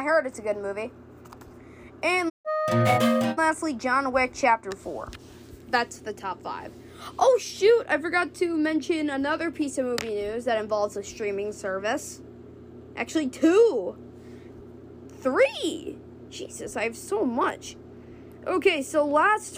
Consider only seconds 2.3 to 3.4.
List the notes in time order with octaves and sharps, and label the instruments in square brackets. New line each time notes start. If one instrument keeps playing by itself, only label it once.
[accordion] D#5
[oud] A#2 F3
[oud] G#2 B2 E3 [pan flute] F#5
[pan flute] A#3 [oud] C5
[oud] G3 D#4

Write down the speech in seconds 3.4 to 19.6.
lastly, John Wick Chapter 4. That's the top five. Oh, shoot! I forgot to mention another piece of movie news that involves a streaming service. Actually, two three. Jesus, I have so much. Okay, so last